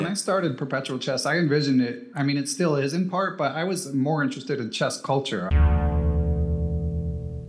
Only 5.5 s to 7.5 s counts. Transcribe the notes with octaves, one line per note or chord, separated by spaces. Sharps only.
E1 D2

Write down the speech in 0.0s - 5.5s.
when I started perpetual chess, I envisioned it. I mean, it still is in part, but I was more interested in chess culture.